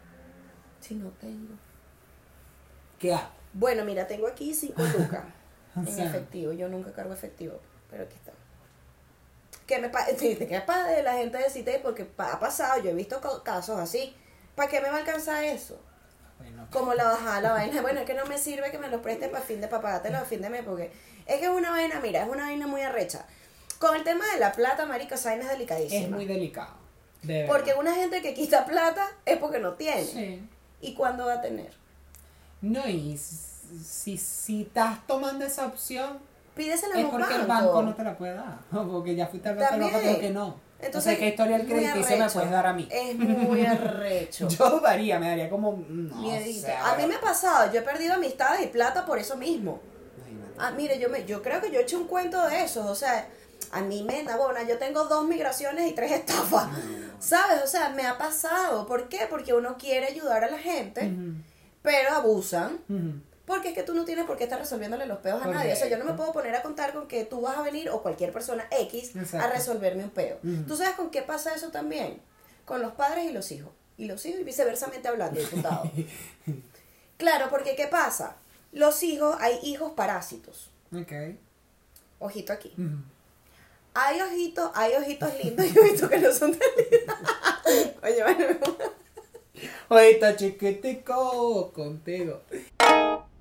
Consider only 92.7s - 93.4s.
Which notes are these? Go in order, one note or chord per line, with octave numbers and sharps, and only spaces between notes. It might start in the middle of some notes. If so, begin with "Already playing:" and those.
A3 A#3 D#4 G#4